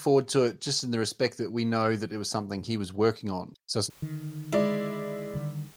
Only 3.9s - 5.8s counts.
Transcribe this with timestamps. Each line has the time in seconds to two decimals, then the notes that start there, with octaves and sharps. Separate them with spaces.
4.02 D3 D#3
4.52 G#3 E4 D5
5.34 D3 D#3 G3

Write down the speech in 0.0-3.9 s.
forward to it just in the respect that we know that it was something he was working on. So it's